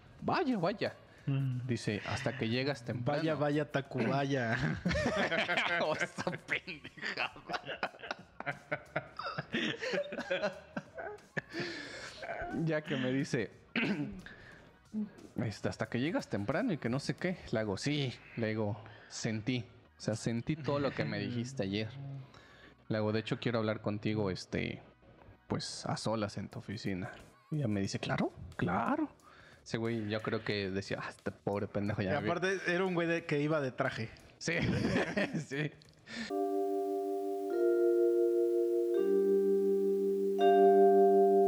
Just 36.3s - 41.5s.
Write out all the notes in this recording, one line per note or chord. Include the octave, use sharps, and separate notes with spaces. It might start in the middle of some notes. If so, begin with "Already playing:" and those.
Already playing: D4 G4 D5 F5
F4 A#4 E5
G3 D4 G4
G3 D4 G4 D5 F5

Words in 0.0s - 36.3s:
vaya, vaya. Dice, hasta que llegas temprano. Vaya, vaya, Tacubaya. Oh, esa pendejada. ya que me dice, este, hasta que llegas temprano y que no sé qué. Le hago, sí. Le digo, sentí. O sea, sentí todo lo que me dijiste ayer. Le hago, de hecho, quiero hablar contigo, este, pues a solas en tu oficina. Y ella me dice, claro, claro. Ese güey, yo creo que decía, ah, este pobre pendejo Y ya vi". aparte era un güey de- que iba de traje. Sí, sí.